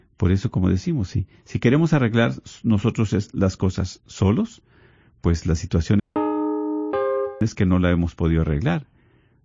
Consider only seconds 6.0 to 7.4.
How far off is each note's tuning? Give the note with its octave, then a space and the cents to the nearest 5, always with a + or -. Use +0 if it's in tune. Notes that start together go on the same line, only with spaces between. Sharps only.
D#4 -30 G#4 +25
G4 +45 C5 +20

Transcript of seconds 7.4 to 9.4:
es que no la hemos podido arreglar.